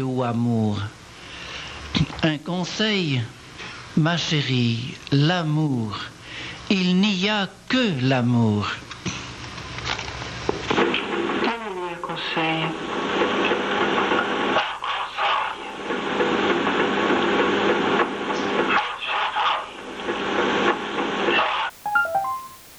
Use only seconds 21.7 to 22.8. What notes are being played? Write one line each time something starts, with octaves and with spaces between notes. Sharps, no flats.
G#5
F6
E5
G5
C6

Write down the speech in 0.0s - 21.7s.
o amor. Un conseil, ma chérie, l'amour. Il n'y a que l'amour. Qual é o conselho?